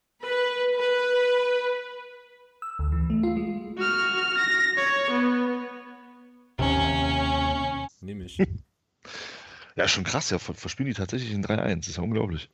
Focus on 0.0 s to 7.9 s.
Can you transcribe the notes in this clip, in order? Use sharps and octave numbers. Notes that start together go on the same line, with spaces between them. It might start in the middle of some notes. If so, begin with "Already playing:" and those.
B4
B4
E6
D2
E3
A3
F4
G#3
F#4 F6
A#6
C#5
B3
D#2 C3 C#4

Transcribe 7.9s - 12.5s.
Nehme ich. ja, schon krass, ja, verspielen die tatsächlich in 3-1. Das ist ja unglaublich.